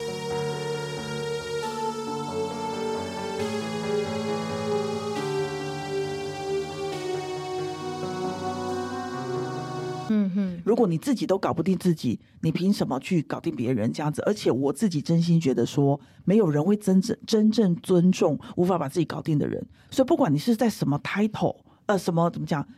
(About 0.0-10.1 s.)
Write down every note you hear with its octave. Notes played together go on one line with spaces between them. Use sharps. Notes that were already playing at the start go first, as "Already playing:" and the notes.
Already playing: D2 A#4
F#3
D2
A3
D2
D2
A3
D2
A#3 A4
A#3
D3
F#2
A#3
G3
F#2
G3
A2 G#4
E3
G3
A2
E3
A2
G3
A2
D3 G4
D#2
D3
G3
D#2
D#2
D#2
D#2
D#3 F#4
D#3
D#3
D#3
B3
F#3
G2
B3
C4 F#4
C4
C3
D#3
D#3
D#3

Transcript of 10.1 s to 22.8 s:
嗯哼，如果你自己都搞不定自己，你凭什么去搞定别人？这样子，而且我自己真心觉得说，没有人会真正真正尊重无法把自己搞定的人。所以不管你是在什么 title。呃，什么怎么讲？